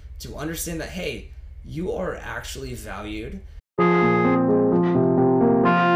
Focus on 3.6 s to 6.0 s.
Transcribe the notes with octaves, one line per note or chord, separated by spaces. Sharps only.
F3 G#4
A#2
C4
G#3
F3
C3
C3
A#3
F3 F4